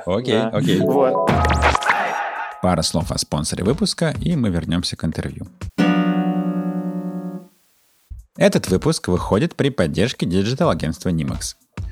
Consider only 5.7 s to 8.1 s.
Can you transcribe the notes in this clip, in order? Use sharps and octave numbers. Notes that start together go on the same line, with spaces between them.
F3 F#3 B3 D4